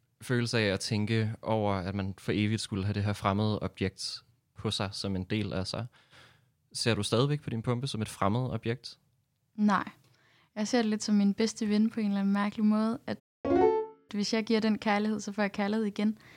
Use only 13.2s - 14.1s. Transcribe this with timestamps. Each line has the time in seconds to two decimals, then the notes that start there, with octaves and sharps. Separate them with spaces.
13.45 C#4
13.50 F4
13.56 F#4
13.61 A4